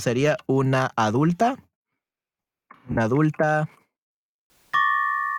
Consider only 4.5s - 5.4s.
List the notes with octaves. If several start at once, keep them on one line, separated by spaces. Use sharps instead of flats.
C#6 D6 A6 A#6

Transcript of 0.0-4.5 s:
sería una adulta. Una adulta